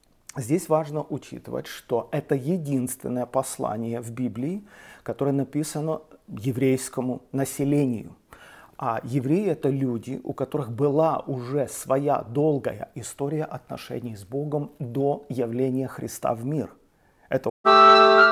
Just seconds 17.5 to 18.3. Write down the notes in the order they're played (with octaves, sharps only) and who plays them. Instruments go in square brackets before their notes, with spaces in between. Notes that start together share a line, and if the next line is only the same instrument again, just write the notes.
[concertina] A3 G4 [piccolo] E6
[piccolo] F6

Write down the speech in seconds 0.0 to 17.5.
Здесь важно учитывать, что это единственное послание в Библии, которое написано еврейскому населению– а евреи это люди, у которых была уже своя долгая история отношений с Богом до явления Христа в мир. Это